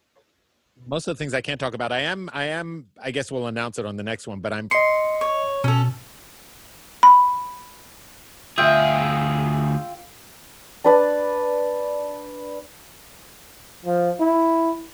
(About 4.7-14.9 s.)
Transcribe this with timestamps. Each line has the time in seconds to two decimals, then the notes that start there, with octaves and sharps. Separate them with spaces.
4.71 D#5 C6 C#7
5.21 C#5
5.64 B2 C#4 A4
7.03 B5
8.58 D2 F4 G#4 E5 G5
10.84 D4 B4 A5
13.85 F3
14.20 E4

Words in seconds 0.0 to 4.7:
most of the things I can't talk about. I am I am I guess we'll announce it on the next one, but I'm